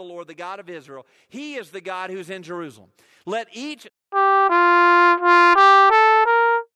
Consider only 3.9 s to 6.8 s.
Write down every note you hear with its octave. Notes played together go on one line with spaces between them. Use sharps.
G4
F4
F4
G4
A4
A#4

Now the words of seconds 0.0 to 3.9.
the Lord, the God of Israel. He is the God who's in Jerusalem. Let each